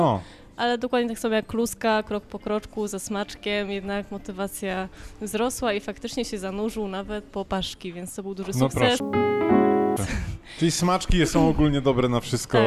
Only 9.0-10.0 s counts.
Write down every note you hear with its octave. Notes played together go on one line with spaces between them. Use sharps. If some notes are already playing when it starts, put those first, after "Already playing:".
Already playing: G#3 C#4
B2 G#4
E4
G#3 C#4 F#4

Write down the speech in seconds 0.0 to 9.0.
O, Ale dokładnie tak samo jak kluska, krok po kroczku, ze smaczkiem, jednak motywacja wzrosła i faktycznie się zanurzył nawet po paszki, więc to był duży no sukces.